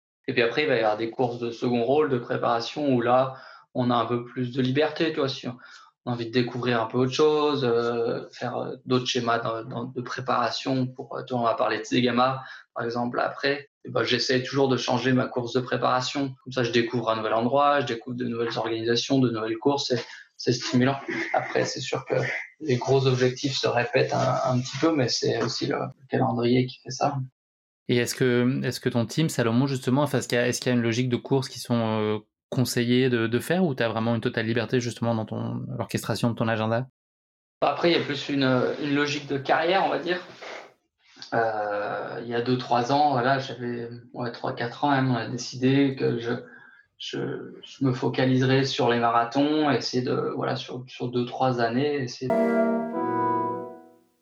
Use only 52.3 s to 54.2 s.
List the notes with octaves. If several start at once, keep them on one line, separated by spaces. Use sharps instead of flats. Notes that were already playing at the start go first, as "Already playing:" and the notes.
Already playing: E3 G3 A#3 E5
A#2 F#3 B3 E4 B4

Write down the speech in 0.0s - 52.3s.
Et puis après, il va y avoir des courses de second rôle, de préparation, où là, on a un peu plus de liberté, toi, si on a envie de découvrir un peu autre chose, euh, faire euh, d'autres schémas de préparation. Pour, euh, toi, on va parler de Zegama, par exemple, après. Ben, j'essaie toujours de changer ma course de préparation. Comme ça, je découvre un nouvel endroit, je découvre de nouvelles organisations, de nouvelles courses. C'est stimulant. Après, c'est sûr que les gros objectifs se répètent un, petit peu, mais c'est aussi le calendrier qui fait ça. Et est-ce que, est-ce que ton team, Salomon, justement, enfin, est-ce qu'il y, a, est-ce qu'il y a une logique de course qui sont euh, conseillées de, de, faire ou tu as vraiment une totale liberté justement dans ton l'orchestration de ton agenda? Après, il y a plus une, une logique de carrière, on va dire. Euh, il y a 2-3 ans, voilà, j'avais ouais, 3-4 ans, même, on a décidé que je, je, je, me focaliserais sur les marathons, essayer de, voilà, sur, sur 2-3 années, essayer